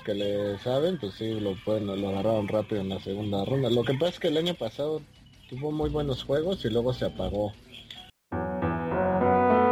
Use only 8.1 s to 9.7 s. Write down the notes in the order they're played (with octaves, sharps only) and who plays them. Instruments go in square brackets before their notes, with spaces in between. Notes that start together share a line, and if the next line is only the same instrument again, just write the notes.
[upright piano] E2 [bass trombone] F#3
[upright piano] E2 [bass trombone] E3
[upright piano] F#1 [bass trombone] F#3
[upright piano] F#2 [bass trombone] B3
[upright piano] A3